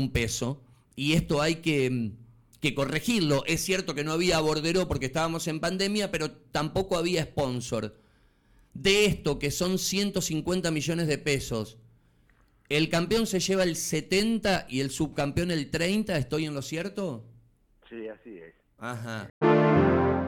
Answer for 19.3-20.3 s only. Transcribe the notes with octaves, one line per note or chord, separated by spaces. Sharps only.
D#3 A3 D4 F4
F2 C3 G3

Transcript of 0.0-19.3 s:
un peso, y esto hay que que corregirlo. Es cierto que no había bordero porque estábamos en pandemia, pero tampoco había sponsor. De esto, que son 150 millones de pesos, el campeón se lleva el 70 y el subcampeón el 30, ¿estoy en lo cierto? Sí, así es. Ajá.